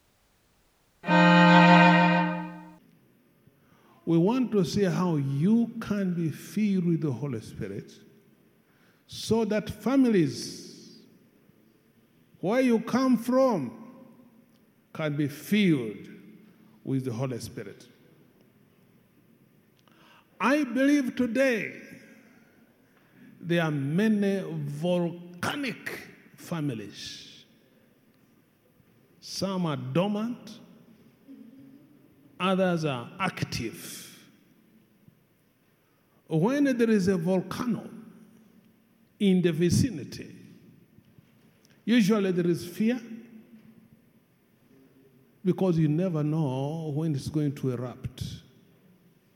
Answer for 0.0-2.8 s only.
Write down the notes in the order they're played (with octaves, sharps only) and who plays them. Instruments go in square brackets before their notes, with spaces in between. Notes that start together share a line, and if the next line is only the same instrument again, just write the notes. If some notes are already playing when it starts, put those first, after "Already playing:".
[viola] F3 D#4